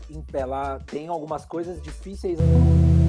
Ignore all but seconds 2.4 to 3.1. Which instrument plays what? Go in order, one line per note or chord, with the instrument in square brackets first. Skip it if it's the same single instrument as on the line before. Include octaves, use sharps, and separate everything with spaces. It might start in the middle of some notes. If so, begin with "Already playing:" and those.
Already playing: [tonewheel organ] E2 C3 E3
B3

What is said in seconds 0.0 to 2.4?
ela tem algumas coisas difíceis